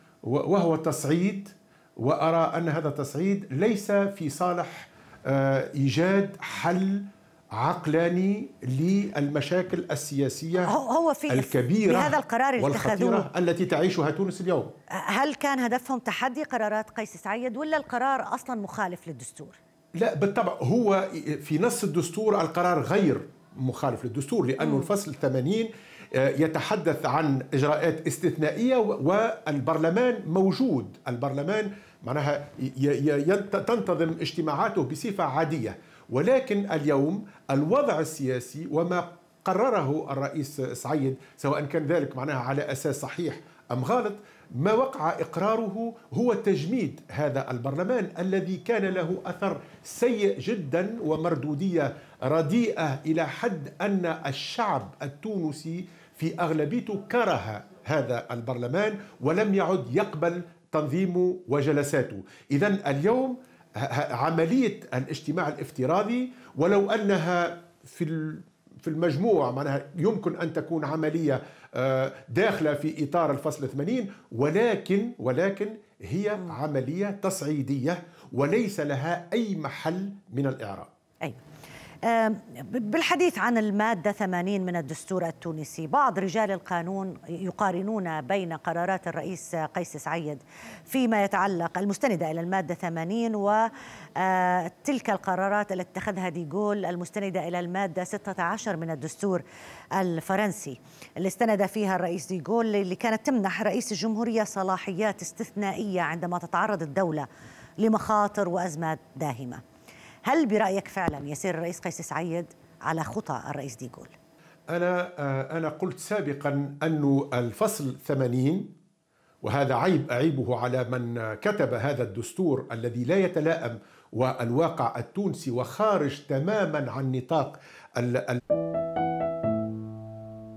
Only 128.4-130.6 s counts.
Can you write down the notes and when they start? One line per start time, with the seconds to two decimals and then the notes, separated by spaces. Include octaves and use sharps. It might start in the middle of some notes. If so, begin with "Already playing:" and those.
128.50 E3 D5
128.74 E5
128.96 E3 F#5
129.20 E5
129.43 A2 E5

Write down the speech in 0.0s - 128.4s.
وهو تصعيد وأرى أن هذا التصعيد ليس في صالح إيجاد حل عقلاني للمشاكل السياسية هو في الكبيرة في هذا القرار اللي اتخذوه. التي تعيشها تونس اليوم. هل كان هدفهم تحدي قرارات قيس سعيد ولا القرار أصلا مخالف للدستور؟ لا بالطبع هو في نص الدستور القرار غير مخالف للدستور لأنه الفصل 80 آه، يتحدث عن إجراءات استثنائية والبرلمان موجود. البرلمان معناها تنتظم اجتماعاته بصفة عادية. ولكن اليوم الوضع السياسي وما قرره الرئيس سعيد سواء كان ذلك معناها على أساس صحيح أم غلط ما وقع إقراره هو تجميد هذا البرلمان الذي كان له أثر سيء جدا ومردودية رديئة إلى حد أن الشعب التونسي في أغلبيته كره هذا البرلمان ولم يعد يقبل تنظيمه وجلساته. اذا اليوم عملية الاجتماع الافتراضي ولو أنها في في المجموع معناها يمكن أن تكون عملية آه، داخلة في إطار الفصل 80 ولكن ولكن هي عملية تصعيدية وليس لها أي محل من الإعراب. أيوة. بالحديث عن المادة 80 من الدستور التونسي بعض رجال القانون يقارنون بين قرارات الرئيس قيس سعيد فيما يتعلق المستندة إلى المادة 80 وتلك القرارات التي اتخذها ديغول المستندة إلى المادة 16 من الدستور الفرنسي. اللي استند فيها الرئيس ديغول اللي كانت تمنح رئيس الجمهورية صلاحيات استثنائية عندما تتعرض الدولة لمخاطر وأزمات داهمة. هل برأيك فعلا يسير الرئيس قيس سعيد على خطى الرئيس ديغول؟ أنا آه، أنا قلت سابقا أن الفصل 80 وهذا عيب أعيبه على من كتب هذا الدستور الذي لا يتلائم والواقع التونسي وخارج تماما عن نطاق